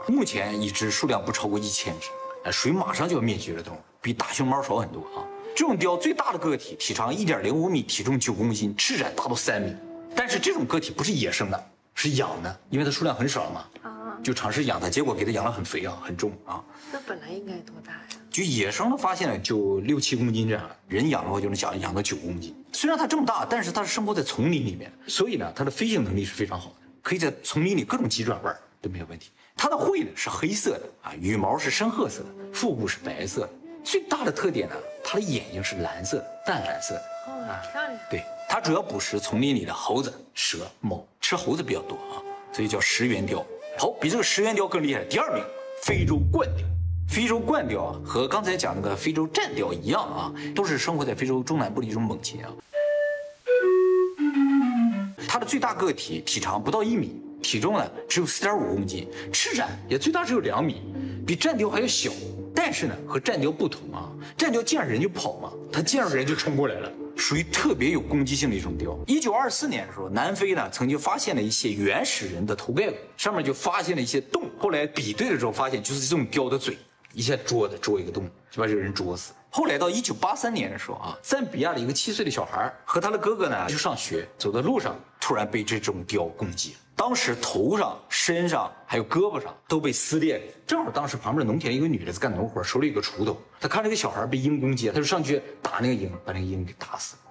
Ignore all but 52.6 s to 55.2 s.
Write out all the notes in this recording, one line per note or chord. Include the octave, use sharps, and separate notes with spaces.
D5
B4
F#4
D4
C#4
C#4
B3
A#3
G3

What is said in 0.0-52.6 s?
目前已知数量不超过一千只，哎，属于马上就要灭绝的动物，比大熊猫少很多啊。这种雕最大的个体体长一点零五米，体重九公斤，翅展达到三米。但是这种个体不是野生的，是养的，因为它数量很少嘛，啊，就尝试养它，结果给它养得很肥啊，很重啊。那本来应该多大呀？就野生的发现呢，就六七公斤这样，人养的话就能养养到九公斤。虽然它这么大，但是它是生活在丛林里面，所以呢，它的飞行能力是非常好的，可以在丛林里各种急转弯都没有问题。它的喙呢是黑色的啊，羽毛是深褐色的，腹部是白色的。最大的特点呢，它的眼睛是蓝色的，淡蓝色的。哦，漂亮。对，它主要捕食丛林里的猴子、蛇、猫，吃猴子比较多啊，所以叫食猿雕。好，比这个食猿雕更厉害，第二名非洲冠雕。非洲冠雕啊，和刚才讲那个非洲战雕一样啊，都是生活在非洲中南部的一种猛禽啊。